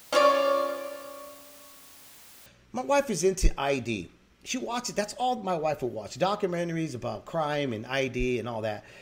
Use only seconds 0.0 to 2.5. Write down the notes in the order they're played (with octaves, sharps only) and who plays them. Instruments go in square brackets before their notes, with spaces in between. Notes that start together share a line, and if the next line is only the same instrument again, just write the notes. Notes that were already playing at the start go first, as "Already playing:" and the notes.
[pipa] C#4 F4 C#5 D5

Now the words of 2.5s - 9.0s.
my wife is into ID. She watches. That's all my wife will watch: documentaries about crime and ID and all that.